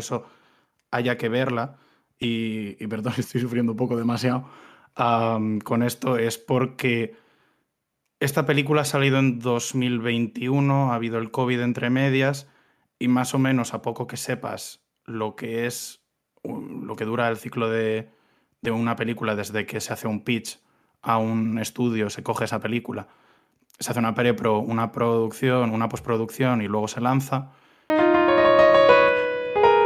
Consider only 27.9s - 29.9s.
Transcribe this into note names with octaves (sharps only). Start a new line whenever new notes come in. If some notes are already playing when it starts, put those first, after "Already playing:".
Already playing: D#4
F4
F4
C#5
D#5
C#5
D#5
C#5
B4
G#4
A#4